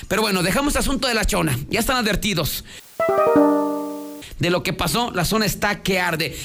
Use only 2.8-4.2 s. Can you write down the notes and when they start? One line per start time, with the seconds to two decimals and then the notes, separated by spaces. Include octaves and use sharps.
3.00 E5
3.09 G4
3.18 D#5
3.27 A#4
3.36 D4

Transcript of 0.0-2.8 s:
Pero bueno, dejamos el asunto de la chona. Ya están advertidos